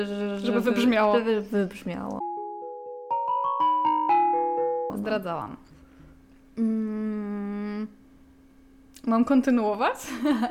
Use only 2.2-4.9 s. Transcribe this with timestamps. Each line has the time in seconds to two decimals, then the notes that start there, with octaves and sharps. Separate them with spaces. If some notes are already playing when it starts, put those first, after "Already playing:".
Already playing: F4 G#5
2.37 G#4
2.62 B4
2.86 B4
3.11 C#5 A#5
3.28 B5
3.36 C#5
3.44 C#6
3.60 D#4 B5
3.85 D#4 A#5
4.09 F4 G#5
4.33 B4
4.58 B4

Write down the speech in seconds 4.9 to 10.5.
no. Zdradzałam. Mm, mam kontynuować?